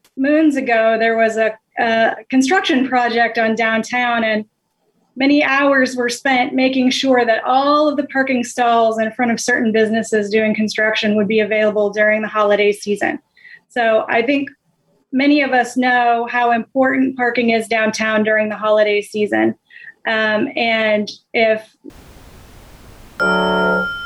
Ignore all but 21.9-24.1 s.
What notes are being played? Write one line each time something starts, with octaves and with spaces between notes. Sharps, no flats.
D2 F#3 F6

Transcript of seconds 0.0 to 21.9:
moons ago there was a, a construction project on downtown and many hours were spent making sure that all of the parking stalls in front of certain businesses doing construction would be available during the holiday season. So I think many of us know how important parking is downtown during the holiday season. Um, and if